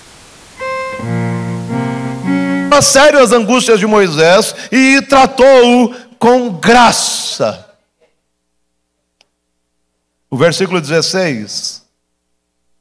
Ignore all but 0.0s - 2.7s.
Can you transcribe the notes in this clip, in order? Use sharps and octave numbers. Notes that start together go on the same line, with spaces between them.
C5
A#2 F3
C3 A#3
F#3 C#4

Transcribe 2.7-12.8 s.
a sério as angústias de Moisés e tratou-o com graça. O versículo 16